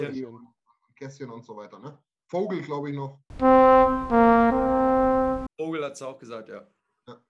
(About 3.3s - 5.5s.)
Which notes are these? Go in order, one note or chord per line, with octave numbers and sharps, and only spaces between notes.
C4
A#3
C4